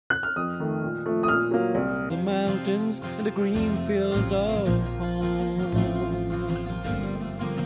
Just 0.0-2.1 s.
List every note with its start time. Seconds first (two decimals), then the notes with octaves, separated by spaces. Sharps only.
0.10 F#6
0.23 F6
0.36 F2 D#6
0.60 D#3 A3
0.83 A#2
1.06 F3 A3
1.23 D#6
1.28 A#2 F6
1.51 F#3 A#3
1.74 C2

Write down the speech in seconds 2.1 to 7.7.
the mountains and the green fields of home.